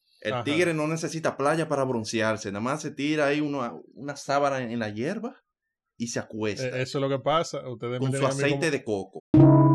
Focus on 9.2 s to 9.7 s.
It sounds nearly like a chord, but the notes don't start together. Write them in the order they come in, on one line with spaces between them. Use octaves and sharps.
D#4 C#3 E4